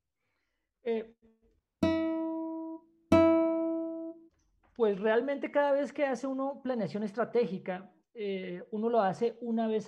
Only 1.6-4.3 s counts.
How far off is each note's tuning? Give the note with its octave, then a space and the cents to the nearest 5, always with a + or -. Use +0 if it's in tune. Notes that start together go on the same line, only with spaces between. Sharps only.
E4 -30
E4 -10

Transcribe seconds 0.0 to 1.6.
Eh,